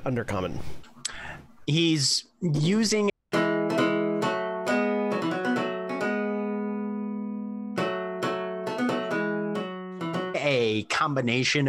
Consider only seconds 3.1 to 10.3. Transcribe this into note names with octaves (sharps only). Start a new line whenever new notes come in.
E3 G#3
A3
E3 G#3
F#3 A3
G#3 B3
F#3
E3
F#3
B3
F#3 A3
C#4
G#3 B3
F#3 A3
F#3 A3
A3
B3
F#3 A3
E3 G#3
F#3
E3
F#3